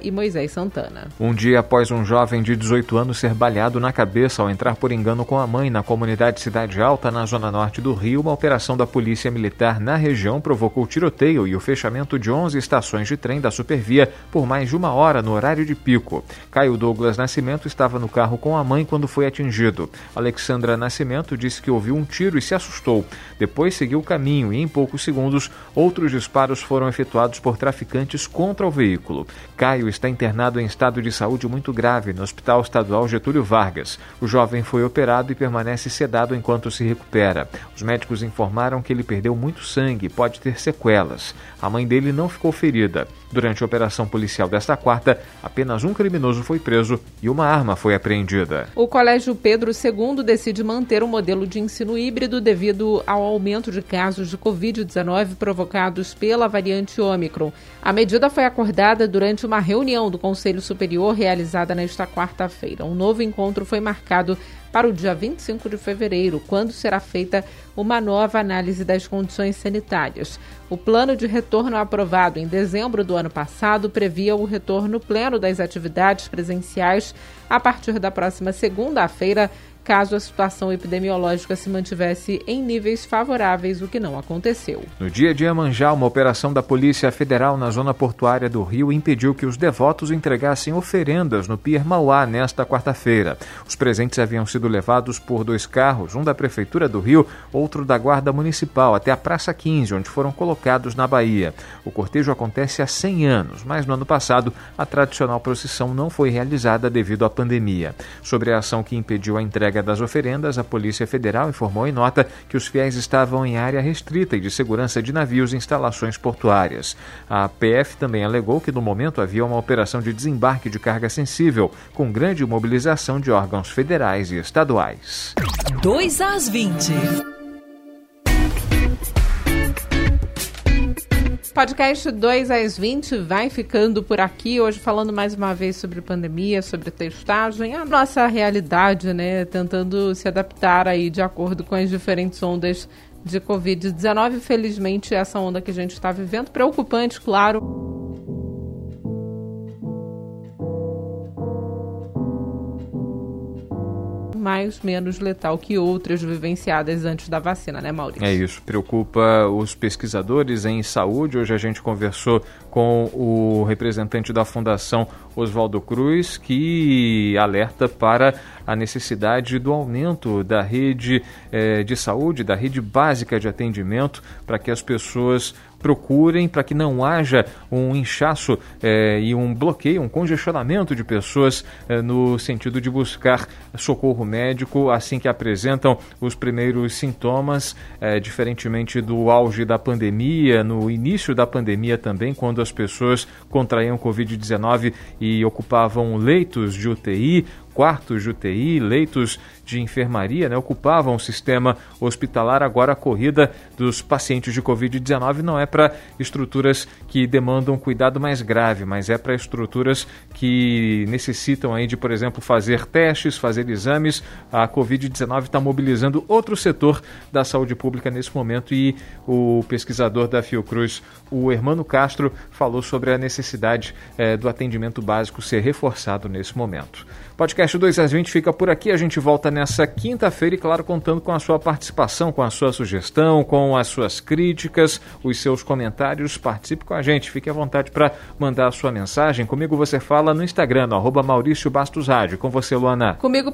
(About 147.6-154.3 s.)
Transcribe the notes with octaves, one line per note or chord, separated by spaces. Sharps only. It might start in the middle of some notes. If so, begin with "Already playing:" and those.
Already playing: F1 E2 C3 G3
F1 E2 C3 G3
A2 E3 A3
A2 E3 A3
G2 E3 A#3
G2 E3 A#3
E1 E2 C3 G3
E1 E2 C3 G3
A1 G2 F3